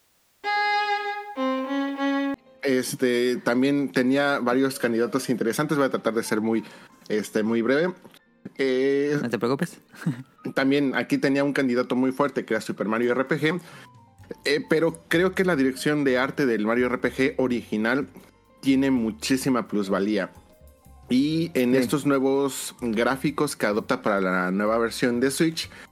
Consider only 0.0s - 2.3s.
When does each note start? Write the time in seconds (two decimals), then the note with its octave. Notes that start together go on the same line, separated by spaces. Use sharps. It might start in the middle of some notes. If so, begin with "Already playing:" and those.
0.44 G#4
1.36 C4
1.67 C#4
1.97 C#4